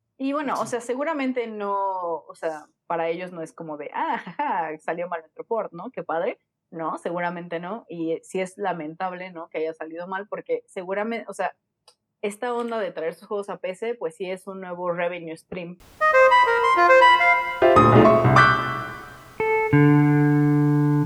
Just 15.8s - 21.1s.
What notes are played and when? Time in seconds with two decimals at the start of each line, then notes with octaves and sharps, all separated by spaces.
16.01 D#5
16.14 C5
16.31 B5
16.47 A#4
16.63 C6
16.77 F4
16.89 C5
17.01 B5
17.20 F5
17.62 F4 G4 C5 E5
17.75 D#1 D2 D#6
17.92 B1 G#3 A3 D#4 F4
18.04 E5 C#6
18.24 C2
18.36 C#6 D6 E6 F#6 G6 B6
19.40 A4
19.73 D3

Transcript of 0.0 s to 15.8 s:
Y bueno, o sea, seguramente no, o sea, para ellos no es como de, ah, jaja, salió mal nuestro port, ¿no? Qué padre. No, seguramente no. Y sí es lamentable, ¿no? Que haya salido mal porque seguramente, o sea, esta onda de traer sus juegos a PC, pues sí es un nuevo revenue stream,